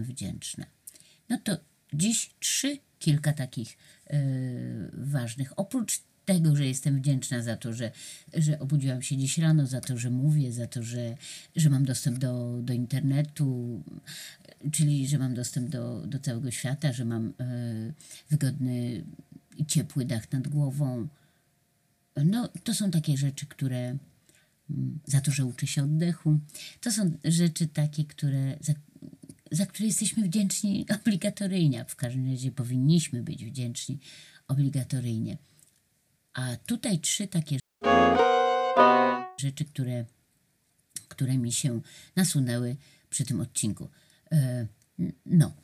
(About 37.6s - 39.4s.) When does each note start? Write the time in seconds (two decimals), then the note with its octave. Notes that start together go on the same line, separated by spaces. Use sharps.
37.84 F2 D#3 A#3 B3 G#4 C#5
38.15 B3 A#4 C5 F#5
38.77 C3 B3 F#4 D#5 F5